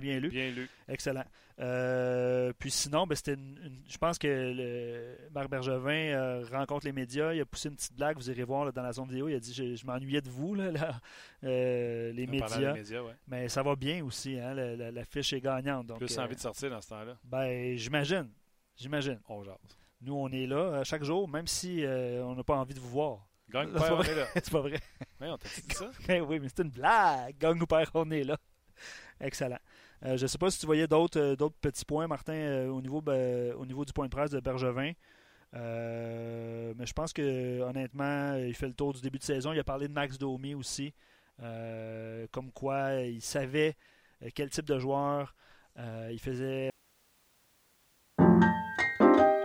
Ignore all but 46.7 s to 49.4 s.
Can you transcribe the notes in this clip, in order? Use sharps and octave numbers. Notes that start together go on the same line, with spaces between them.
F2 A2 F3 F#3
A5 G6 A#6
A#6 C7
C4 D4 D#4 F4 G4 C5
G4 D#5 G5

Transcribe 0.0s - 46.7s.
bien, lu. Bien lu. Excellent. Euh, puis sinon, ben, c'était je pense que le... Marc Bergevin euh, rencontre les médias. Il a poussé une petite blague. Vous irez voir dans la zone vidéo. Il a dit Je, m'ennuyais de vous, là, les médias. Mais ça va bien aussi. Hein? La, fiche est gagnante. Donc, Plus envie de sortir dans ce temps-là. Ben, j'imagine. J'imagine. On jase. Nous, on est là euh, chaque jour, même si euh, on n'a pas envie de vous voir. Gagne ou père, on est là. c'est pas vrai. Oui, on t'a dit ça? oui, mais c'est une blague. Gagne ou père, on est là. Excellent. Euh, je ne sais pas si tu voyais d'autres, d'autres petits points, Martin, au, niveau, ben, au niveau du point de presse de Bergevin. mais je pense que honnêtement, il fait le tour du début de saison. Il a parlé de Max Domi aussi. comme quoi il savait quel type de joueur euh, il faisait